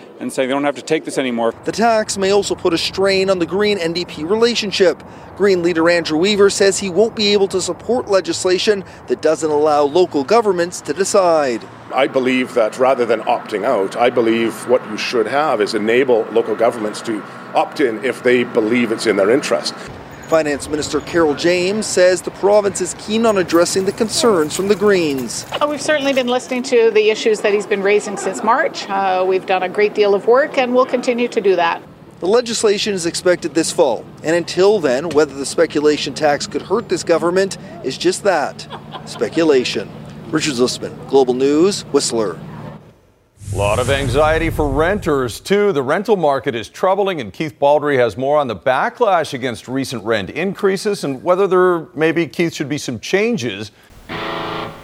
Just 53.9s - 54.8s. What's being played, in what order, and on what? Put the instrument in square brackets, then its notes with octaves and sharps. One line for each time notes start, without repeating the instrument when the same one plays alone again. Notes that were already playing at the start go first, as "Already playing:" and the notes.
[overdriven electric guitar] E2 A2